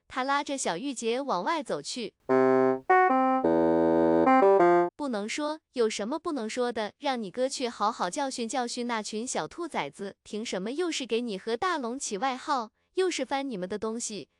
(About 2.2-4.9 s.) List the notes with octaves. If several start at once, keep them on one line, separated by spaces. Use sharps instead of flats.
C3
F#4
C4
E2
C4
G3
F3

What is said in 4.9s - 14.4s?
不能说，有什么不能说的？让你哥去好好教训教训那群小兔崽子。凭什么又是给你和大龙起外号，又是翻你们的东西？